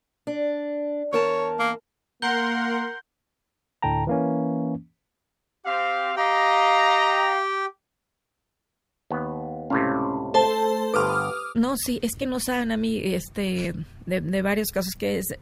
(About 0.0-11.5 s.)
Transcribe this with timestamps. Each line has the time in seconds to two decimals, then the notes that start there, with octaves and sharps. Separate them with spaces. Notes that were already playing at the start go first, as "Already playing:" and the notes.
0.27 D4
1.13 E2 A#4 C#5 A5
1.59 A#3
2.22 A#3 A#4 F#5 C6 G6 G7
3.82 D2 A2 D3 G5 A5 A#5
4.07 E3 A#3 C#4
5.65 C4 G4 F5
6.16 G4 D#5 F5 G5 A#5
9.11 D#2 B3
9.70 C#2 A2 C3 C#4 F5
10.34 A3 A4 C5 A5
10.94 G1 G2 G4 B4 D6 D#6 F6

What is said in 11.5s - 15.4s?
No, sí, es que no saben a mí este, de, de varios casos que es...